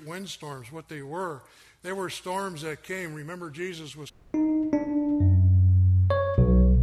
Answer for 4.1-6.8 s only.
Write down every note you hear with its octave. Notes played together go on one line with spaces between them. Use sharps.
D#4
D4
F#2
C#5
B1